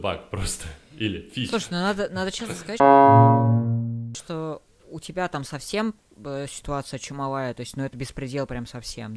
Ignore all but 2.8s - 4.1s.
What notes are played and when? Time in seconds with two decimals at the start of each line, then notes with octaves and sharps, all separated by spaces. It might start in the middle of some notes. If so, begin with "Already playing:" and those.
Already playing: C#3
3.05 A#2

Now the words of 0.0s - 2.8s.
баг просто? Или фич? Слушай, ну надо, надо честно сказать,